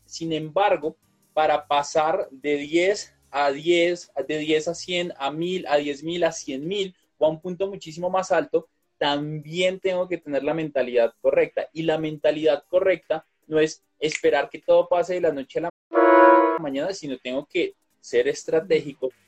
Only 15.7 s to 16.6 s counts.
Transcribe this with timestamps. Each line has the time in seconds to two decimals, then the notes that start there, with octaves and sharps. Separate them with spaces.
15.94 E4 F4 A#4 B4 C#5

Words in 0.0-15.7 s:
Sin embargo, para pasar de 10 a 10, de 10 a 100, a 1000, a 10 mil, a 100 mil o a un punto muchísimo más alto, también tengo que tener la mentalidad correcta. Y la mentalidad correcta no es esperar que todo pase de la noche a la